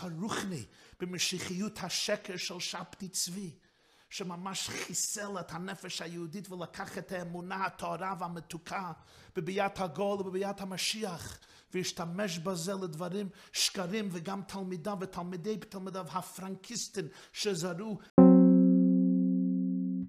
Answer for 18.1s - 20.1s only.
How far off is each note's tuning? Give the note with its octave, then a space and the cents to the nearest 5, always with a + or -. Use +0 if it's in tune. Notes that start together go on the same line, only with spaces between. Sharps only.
F#3 -5 C4 +0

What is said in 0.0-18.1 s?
הרוחני במשיחיות השקר של שבתי צבי. שממש חיסל את הנפש היהודית ולקח את האמונה הטהרה והמתוקה בביאת הגול ובביאת המשיח והשתמש בזה לדברים שקרים וגם תלמידיו ותלמידי תלמידיו הפרנקיסטים שזרו